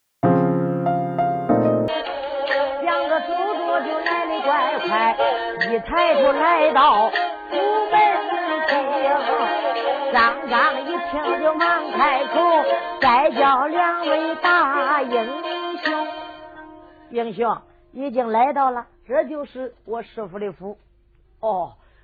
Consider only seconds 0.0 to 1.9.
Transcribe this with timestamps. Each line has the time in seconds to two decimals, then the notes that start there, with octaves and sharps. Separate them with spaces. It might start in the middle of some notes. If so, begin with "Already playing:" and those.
0.23 C#3 F3 C4 F5
0.86 F5
1.18 F5
1.49 A#2 A3 C4 D#4 F5
1.65 D#5